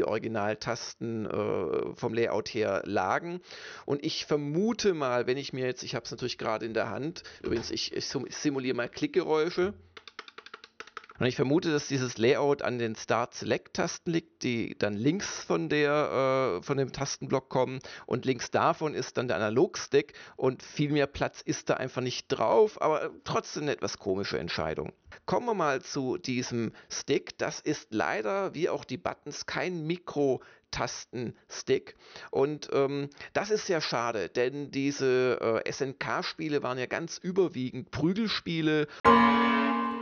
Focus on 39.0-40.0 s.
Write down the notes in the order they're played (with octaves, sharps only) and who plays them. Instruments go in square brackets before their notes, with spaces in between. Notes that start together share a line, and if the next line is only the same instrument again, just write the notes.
[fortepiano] A#3 [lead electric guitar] C#4 B5 [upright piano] C6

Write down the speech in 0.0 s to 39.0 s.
Originaltasten äh, vom Layout her lagen. Und ich vermute mal, wenn ich mir jetzt, ich habe es natürlich gerade in der Hand, übrigens, ich, ich simuliere mal Klickgeräusche. Und ich vermute, dass dieses Layout an den Start-Select-Tasten liegt, die dann links von, der, äh, von dem Tastenblock kommen. Und links davon ist dann der Analog-Stick und viel mehr Platz ist da einfach nicht drauf, aber trotzdem eine etwas komische Entscheidung. Kommen wir mal zu diesem Stick. Das ist leider, wie auch die Buttons, kein Mikro Tastenstick. Und ähm, das ist sehr schade, denn diese äh, SNK-Spiele waren ja ganz überwiegend Prügelspiele